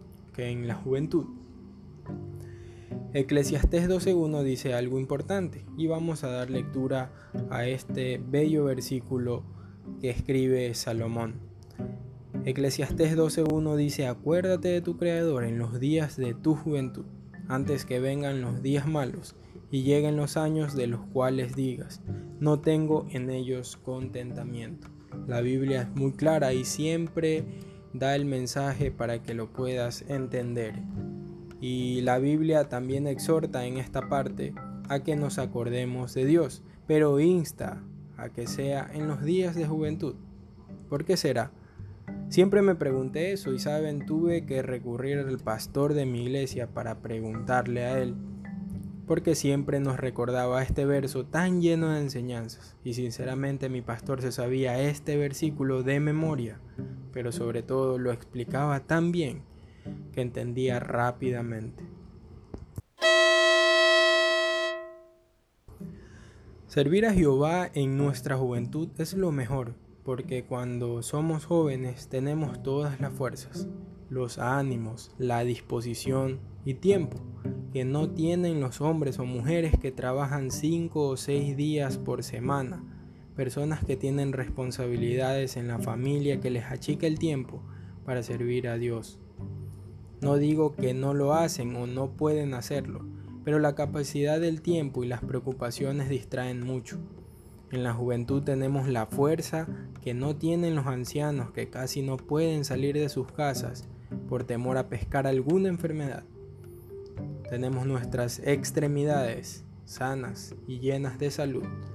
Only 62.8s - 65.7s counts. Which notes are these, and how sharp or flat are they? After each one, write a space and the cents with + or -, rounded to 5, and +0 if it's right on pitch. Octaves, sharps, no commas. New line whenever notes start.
F4 +0 E5 -30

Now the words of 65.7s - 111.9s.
Servir a Jehová en nuestra juventud es lo mejor, porque cuando somos jóvenes tenemos todas las fuerzas, los ánimos, la disposición y tiempo que no tienen los hombres o mujeres que trabajan cinco o seis días por semana, personas que tienen responsabilidades en la familia que les achica el tiempo para servir a Dios. No digo que no lo hacen o no pueden hacerlo, pero la capacidad del tiempo y las preocupaciones distraen mucho. En la juventud tenemos la fuerza que no tienen los ancianos que casi no pueden salir de sus casas por temor a pescar alguna enfermedad. Tenemos nuestras extremidades sanas y llenas de salud